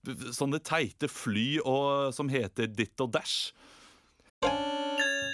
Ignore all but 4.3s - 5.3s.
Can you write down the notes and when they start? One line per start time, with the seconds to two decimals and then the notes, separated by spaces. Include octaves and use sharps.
4.43 C#4 D4 C5 F5 G#5
4.98 G#6 A6 F7